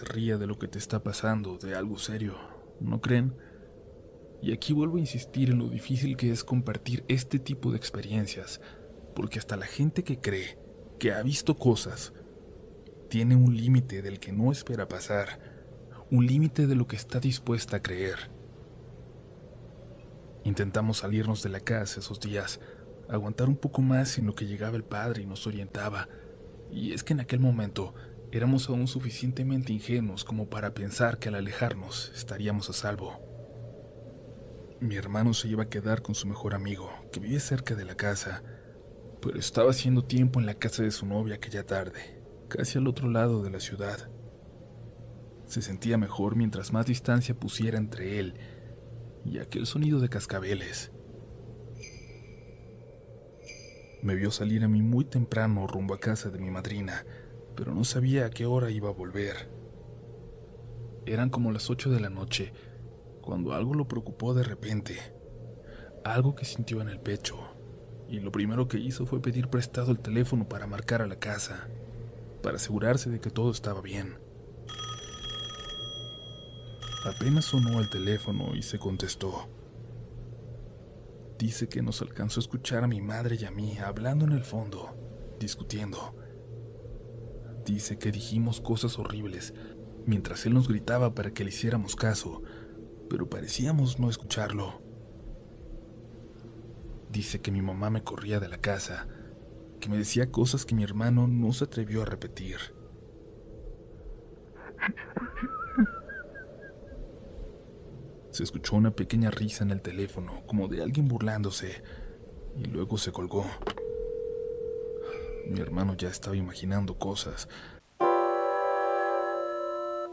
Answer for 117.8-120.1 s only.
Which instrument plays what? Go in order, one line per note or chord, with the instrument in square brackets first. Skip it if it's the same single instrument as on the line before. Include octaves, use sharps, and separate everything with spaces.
[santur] F4 B4 [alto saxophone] G4 [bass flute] C#5 [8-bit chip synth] D5 E6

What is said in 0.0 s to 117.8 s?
ría de lo que te está pasando, de algo serio, ¿no creen? Y aquí vuelvo a insistir en lo difícil que es compartir este tipo de experiencias, porque hasta la gente que cree, que ha visto cosas, tiene un límite del que no espera pasar, un límite de lo que está dispuesta a creer. Intentamos salirnos de la casa esos días, aguantar un poco más en lo que llegaba el padre y nos orientaba, y es que en aquel momento éramos aún suficientemente ingenuos como para pensar que al alejarnos estaríamos a salvo. Mi hermano se iba a quedar con su mejor amigo, que vive cerca de la casa, pero estaba haciendo tiempo en la casa de su novia aquella tarde, casi al otro lado de la ciudad. Se sentía mejor mientras más distancia pusiera entre él y aquel sonido de cascabeles. Me vio salir a mí muy temprano rumbo a casa de mi madrina, pero no sabía a qué hora iba a volver. Eran como las ocho de la noche, cuando algo lo preocupó de repente, algo que sintió en el pecho, y lo primero que hizo fue pedir prestado el teléfono para marcar a la casa para asegurarse de que todo estaba bien. Apenas sonó el teléfono y se contestó. Dice que nos alcanzó a escuchar a mi madre y a mí hablando en el fondo, discutiendo. Dice que dijimos cosas horribles mientras él nos gritaba para que le hiciéramos caso, pero parecíamos no escucharlo. Dice que mi mamá me corría de la casa que me decía cosas que mi hermano no se atrevió a repetir. Se escuchó una pequeña risa en el teléfono, como de alguien burlándose, y luego se colgó. Mi hermano ya estaba imaginando cosas.